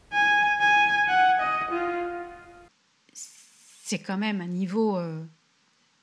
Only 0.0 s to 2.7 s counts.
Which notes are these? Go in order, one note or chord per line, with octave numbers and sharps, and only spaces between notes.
G#5
G#5
F#5
D#5
F4